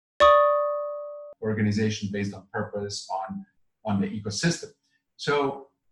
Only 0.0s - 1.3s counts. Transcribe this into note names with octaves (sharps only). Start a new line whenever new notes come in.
D5 C#6 D#6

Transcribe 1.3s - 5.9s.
organization based on purpose on on the ecosystem. So